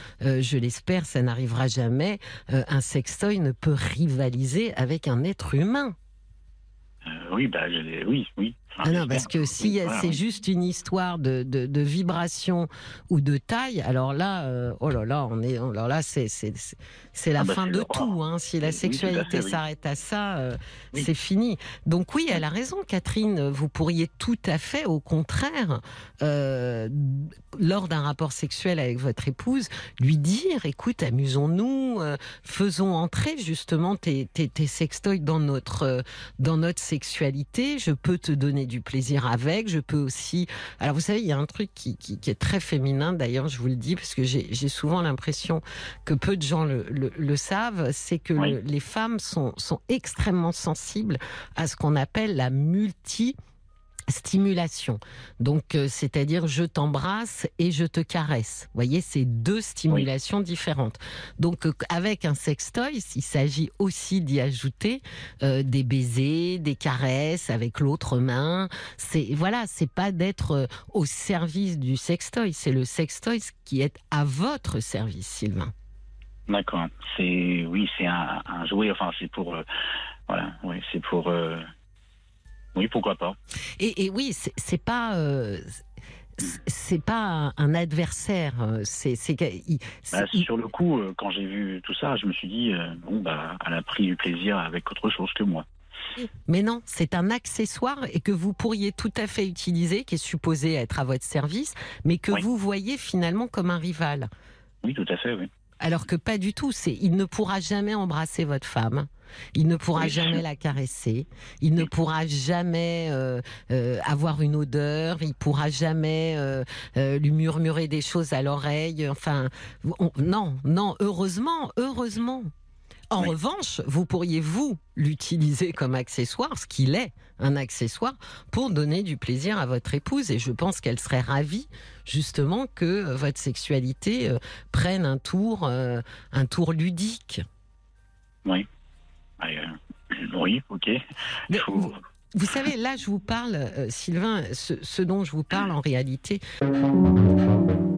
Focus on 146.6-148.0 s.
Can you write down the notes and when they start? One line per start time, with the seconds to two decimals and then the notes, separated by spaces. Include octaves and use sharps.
146.61 C#3 C#4
146.83 C#3
146.94 F#3
147.04 E2
147.16 G#2
147.26 F#2 D4
147.47 G#2
147.57 E3
147.68 F#2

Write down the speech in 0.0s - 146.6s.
euh, je l'espère, ça n'arrivera jamais. euh, un sextoy ne peut rivaliser avec un être humain. Euh, oui, bah, oui, oui. Ah non, parce que si Voilà, c'est juste une histoire de, de, de vibration ou de taille, alors là, euh, oh là là, on est, alors là, c'est c'est c'est- c'est la Ah bah, fin de tout. Hein. Si la Oui, tout à sexualité oui. s'arrête à ça, euh, Oui. c'est fini. Donc oui, elle a raison, Catherine. Vous pourriez tout à fait, au contraire, euh, lors d'un rapport sexuel avec votre épouse, lui dire, écoute, amusons-nous, euh, faisons entrer justement tes, tes, tes sextoys dans notre euh, dans notre sexualité. Je peux te donner du plaisir avec. Je peux aussi. Alors vous savez, il y a un truc qui, qui, qui est très féminin. D'ailleurs, je vous le dis parce que j'ai j'ai souvent l'impression que peu de gens le, le, le savent, c'est que Oui. le- les femmes sont sont extrêmement sensibles à ce qu'on appelle la multi stimulation. Donc, euh, c'est-à-dire je t'embrasse et je te caresse. Vous voyez, c'est deux stimulations différentes. Donc, euh, avec un sextoy, il s'agit aussi d'y ajouter euh, des baisers, des caresses avec l'autre main. C'est voilà, c'est pas d'être euh, au service du sextoy, c'est le sextoy qui est à votre service, Sylvain. D'accord. C'est oui, c'est un, un jouet. Enfin, c'est pour euh, voilà. Oui, c'est pour. Oui, pourquoi pas. Et, et oui, c'est pas. euh, c'est- pas un, adversaire, euh, c'est Bah, sur le coup, euh, quand j'ai vu tout ça, je me suis dit euh, bon bah, elle a pris du plaisir avec autre chose que moi. Mais non, c'est un accessoire et que vous pourriez tout à fait utiliser, qui est supposé être à votre service, mais que Oui. vous voyez finalement comme un rival. Oui, tout à fait. Oui. Alors que pas du tout. C'est, il ne pourra jamais embrasser votre femme. Il ne pourra jamais la caresser. Il ne pourra jamais euh, euh, avoir une odeur. Il pourra jamais euh, lui murmurer des choses à l'oreille. Enfin, on- non, non. Heureusement, heureusement. En Oui. revanche, vous pourriez vous l'utiliser comme accessoire, ce qu'il est, un accessoire, pour donner du plaisir à votre épouse. Et je pense qu'elle serait ravie, justement, que votre sexualité prenne un tour, un tour ludique. Oui. Oui, ok. Mais Faut- vous, vous savez, là, je vous parle, euh, Sylvain, ce, ce dont je vous parle en réalité